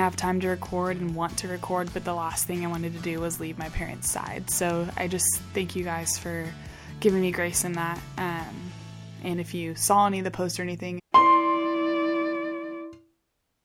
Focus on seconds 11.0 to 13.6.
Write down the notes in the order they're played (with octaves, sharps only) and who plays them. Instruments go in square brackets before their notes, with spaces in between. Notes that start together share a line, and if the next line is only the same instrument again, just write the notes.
[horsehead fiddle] E4 D5 [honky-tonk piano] C6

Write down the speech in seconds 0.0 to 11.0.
have time to record and want to record, but the last thing I wanted to do was leave my parents' side. So I just thank you guys for giving me grace in that. Um, and if you saw any of the posts or anything